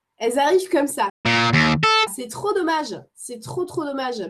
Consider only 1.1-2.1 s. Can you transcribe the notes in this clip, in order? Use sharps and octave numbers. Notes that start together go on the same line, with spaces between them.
A#2
D#2
A4